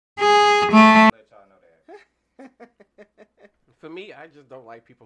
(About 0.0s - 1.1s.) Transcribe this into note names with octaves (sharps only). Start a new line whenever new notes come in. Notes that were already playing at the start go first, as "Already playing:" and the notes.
G#4
A3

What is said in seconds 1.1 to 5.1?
to let y'all know that. For me, I just don't like people